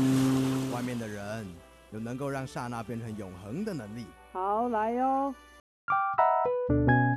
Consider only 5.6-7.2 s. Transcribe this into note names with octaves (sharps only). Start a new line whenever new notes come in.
G5 D6 F6
D#5 E5 F#5 A#5 B5 E6
B4
D2 B2 D4 A4
B2 C#4 G#5 G#6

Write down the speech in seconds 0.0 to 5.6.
外面的人。有能够让刹那变成永恒的能力。好，来哟，